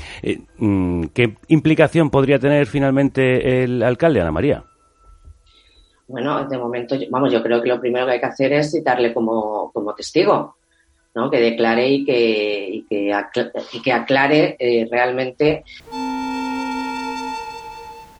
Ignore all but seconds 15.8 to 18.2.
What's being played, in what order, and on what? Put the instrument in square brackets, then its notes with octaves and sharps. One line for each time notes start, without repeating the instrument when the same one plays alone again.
[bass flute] C4 [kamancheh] A#4 [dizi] A5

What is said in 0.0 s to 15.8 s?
Eh, mm, ¿Qué implicación podría tener finalmente el alcalde, Ana María? Bueno, de momento, vamos, yo creo que lo primero que hay que hacer es citarle como, testigo, ¿no? Que declare y que, y que, aclare, eh, realmente